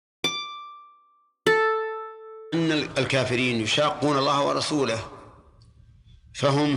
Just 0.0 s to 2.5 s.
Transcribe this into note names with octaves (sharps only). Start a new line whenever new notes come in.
D6
A4